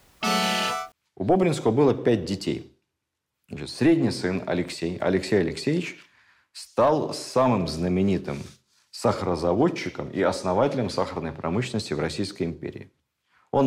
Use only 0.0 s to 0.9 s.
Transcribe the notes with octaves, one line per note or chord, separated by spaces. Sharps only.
F#3 G#3 A3 B3 A4 E5 F#5 D6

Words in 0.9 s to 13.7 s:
У Бобринского было пять детей. Значит, средний сын Алексей, Алексей Алексеевич, стал самым знаменитым сахарозаводчиком и основателем сахарной промышленности в Российской империи. Он